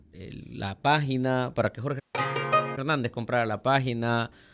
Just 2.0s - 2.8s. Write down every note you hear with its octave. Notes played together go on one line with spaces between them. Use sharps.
A#4
C#3 F3 A#3 G#4
A#4
D#5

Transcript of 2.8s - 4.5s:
Hernández comprara la página